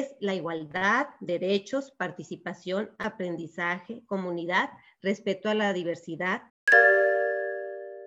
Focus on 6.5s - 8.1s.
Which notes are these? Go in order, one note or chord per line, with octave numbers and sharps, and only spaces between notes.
G#6
G4 A#4 D5 F5 A6